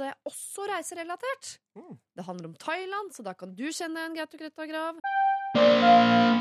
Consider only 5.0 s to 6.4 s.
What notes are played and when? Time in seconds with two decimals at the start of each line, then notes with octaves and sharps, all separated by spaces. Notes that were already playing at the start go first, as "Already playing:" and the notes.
5.04 G5
5.55 A#3 C5 D5
5.82 F5